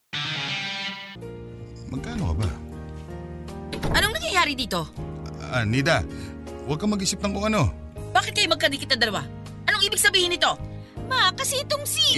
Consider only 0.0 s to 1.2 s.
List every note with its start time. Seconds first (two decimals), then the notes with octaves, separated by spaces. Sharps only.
0.14 D3
0.25 D#3
0.36 C#3
0.47 G3